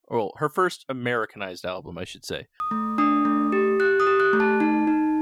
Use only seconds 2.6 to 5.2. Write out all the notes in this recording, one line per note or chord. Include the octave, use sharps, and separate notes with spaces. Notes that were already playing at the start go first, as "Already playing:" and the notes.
Already playing: D#6
A3
D4 D#6
A3
G4
G4 F#6
D#6
G4
F#6
A3
A5
D#4 A5
D#4